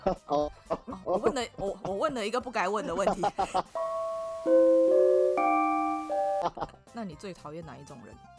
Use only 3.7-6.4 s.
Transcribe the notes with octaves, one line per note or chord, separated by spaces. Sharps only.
E5 B5 C#6
E4 C5
F#4 C5 D5
D#4 F5 G5 D6 C#7 D7
D5 G5